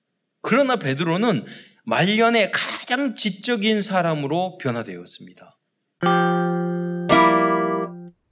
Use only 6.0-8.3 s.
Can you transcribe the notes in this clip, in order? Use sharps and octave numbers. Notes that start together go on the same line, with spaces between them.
F3 G4
G3 A#3 E4